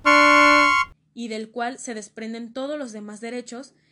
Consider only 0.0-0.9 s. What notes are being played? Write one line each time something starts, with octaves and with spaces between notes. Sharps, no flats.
D4 C6 C#6 F6